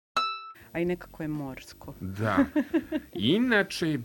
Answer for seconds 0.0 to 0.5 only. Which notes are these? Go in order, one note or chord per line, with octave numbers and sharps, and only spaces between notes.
E6